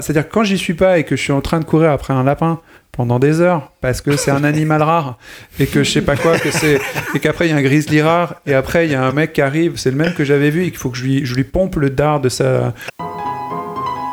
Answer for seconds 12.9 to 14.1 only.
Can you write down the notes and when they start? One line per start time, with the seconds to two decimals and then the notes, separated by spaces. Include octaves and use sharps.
12.99 F3 G#3 B5
13.18 G#5
13.25 C3 B5
13.50 F3 G#3 C6
13.76 C3 C6
13.86 B5
13.96 G#5